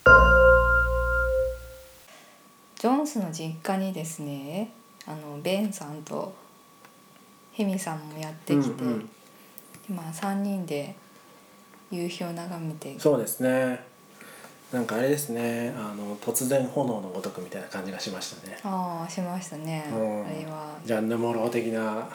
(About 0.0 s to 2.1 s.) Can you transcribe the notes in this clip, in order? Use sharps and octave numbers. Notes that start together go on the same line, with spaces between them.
A#1 C5 F6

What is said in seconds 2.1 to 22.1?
ジョンスの実家にですねあのベンさんとヘミさんもやってきて、うんうん。で まあ3人で 夕日を眺めてそうですね。なんかあれですねあの突然炎のごとくみたいな感じがしましたね。ああしましたね、うん。あれはジャンヌ・モロー的な。